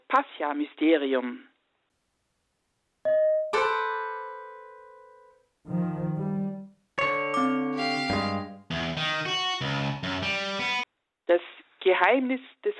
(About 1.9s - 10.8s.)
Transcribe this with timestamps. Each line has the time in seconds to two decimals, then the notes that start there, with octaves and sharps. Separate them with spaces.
3.05 D#5
3.53 A4 B4 C5 D6
5.68 D#3 F3
6.15 G3
6.99 D3 C#5
7.34 C4 D6
7.73 G4 F5
8.10 G2 G#3
8.71 E2
8.97 D#3
9.26 F#4
9.61 C#2
10.03 F#2
10.22 G3
10.59 B3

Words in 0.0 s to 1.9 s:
Pascha-Mysterium,